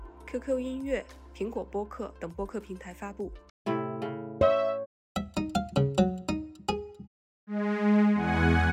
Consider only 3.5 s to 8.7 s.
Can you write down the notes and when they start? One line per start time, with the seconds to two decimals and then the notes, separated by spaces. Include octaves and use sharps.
3.66 A2 C3 E4
4.02 C#3
4.41 C5 C#5 E5 F#5
5.16 E5
5.37 D#4
5.55 F5
5.76 C#3
5.98 F#3
6.29 D#4
6.69 G#4
7.47 G#3
8.14 E2 F#5 G#5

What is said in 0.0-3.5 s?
QQ 音乐、苹果播客等播客平台发布，